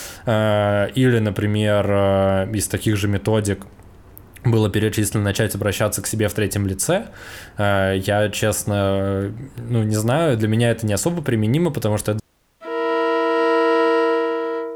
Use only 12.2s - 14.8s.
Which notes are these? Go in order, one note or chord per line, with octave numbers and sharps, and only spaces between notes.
E4 A#4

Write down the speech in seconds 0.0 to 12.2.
Э, или, например, э, из таких же методик было перечислено начать обращаться к себе в третьем лице. Э, я, честно, ну, не знаю, для меня это не особо применимо, потому что это